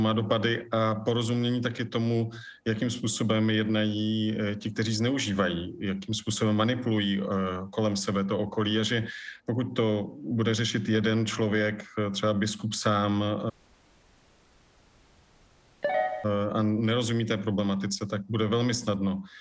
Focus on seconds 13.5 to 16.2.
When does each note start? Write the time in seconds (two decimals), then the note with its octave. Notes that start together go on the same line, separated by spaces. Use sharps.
15.84 D5
15.89 F#5
15.94 D#5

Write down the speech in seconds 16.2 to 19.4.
a nerozumí té problematice, tak bude velmi snadno